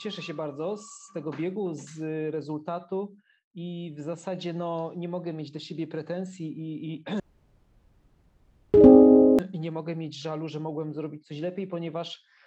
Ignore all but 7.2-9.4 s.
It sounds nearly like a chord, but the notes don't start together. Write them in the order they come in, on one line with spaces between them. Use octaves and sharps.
G#4 D#4 D5 C4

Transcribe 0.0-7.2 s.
cieszę się bardzo z tego biegu, z rezultatu i w zasadzie no, nie mogę mieć do siebie pretensji i, i,